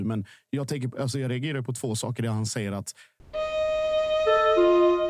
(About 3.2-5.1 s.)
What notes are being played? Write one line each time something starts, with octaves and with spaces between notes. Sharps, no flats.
D#5
A4
F4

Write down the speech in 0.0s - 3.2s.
Men jag, tänker, alltså jag reagerar på två saker. Det han säger att